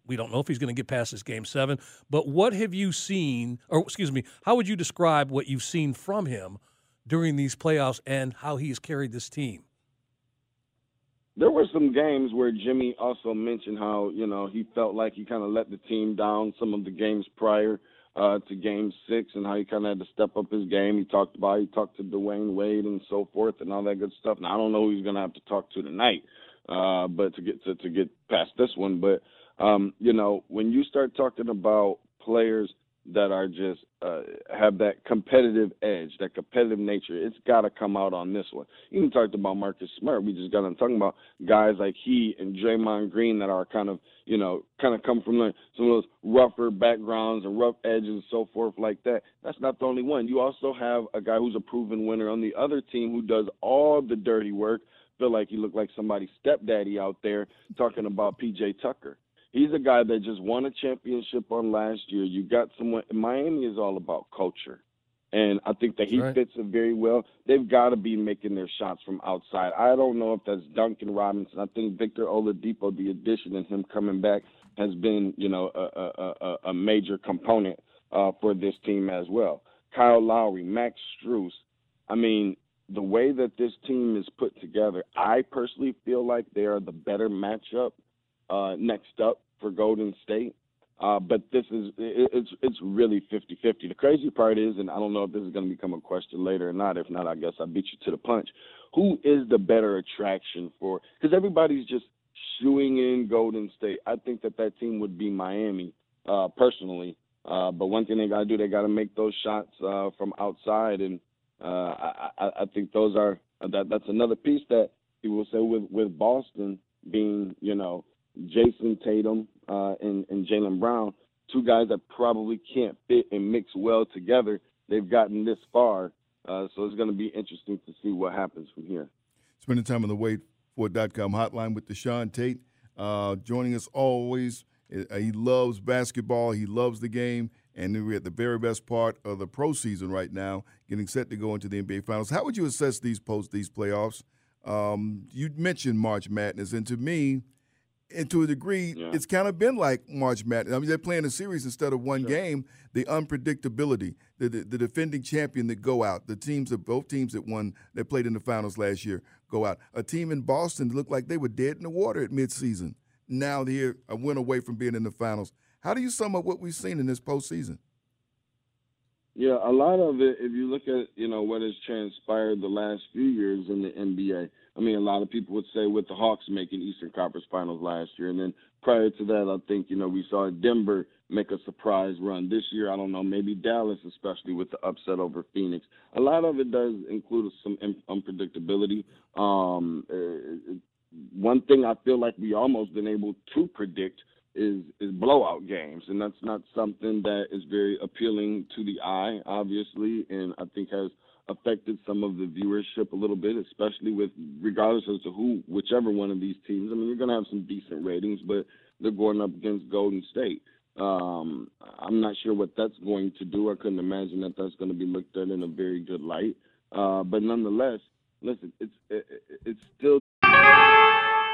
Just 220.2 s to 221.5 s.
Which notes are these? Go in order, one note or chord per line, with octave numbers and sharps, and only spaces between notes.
G4
C#5
G#4
A4